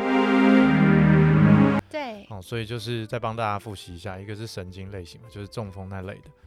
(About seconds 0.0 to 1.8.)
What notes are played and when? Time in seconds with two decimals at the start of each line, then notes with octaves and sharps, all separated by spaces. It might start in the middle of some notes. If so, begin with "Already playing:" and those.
Already playing: G#3 C4 G4 A#4 F5
0.55 D#2 D#3 G3
1.24 G#2 D#3 G#3 C#4